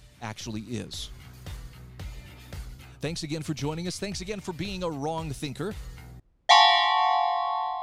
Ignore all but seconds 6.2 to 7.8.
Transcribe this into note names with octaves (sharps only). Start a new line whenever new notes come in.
F5 F#5 G#5 A5 C6 C#6